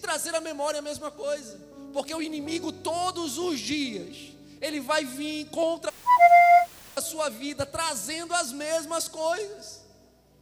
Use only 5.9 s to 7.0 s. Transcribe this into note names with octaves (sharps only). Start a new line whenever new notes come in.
B5
F5
F5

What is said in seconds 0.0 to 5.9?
trazer à memória a mesma coisa, porque o inimigo todos os dias ele vai vir contra